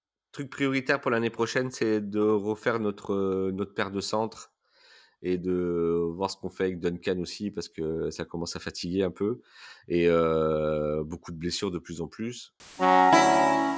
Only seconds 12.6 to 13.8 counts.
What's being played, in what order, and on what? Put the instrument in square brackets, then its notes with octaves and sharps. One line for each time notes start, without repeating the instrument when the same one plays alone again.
[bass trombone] F#3 [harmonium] C#4 A#5 [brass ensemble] F#5
[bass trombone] D2 [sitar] E4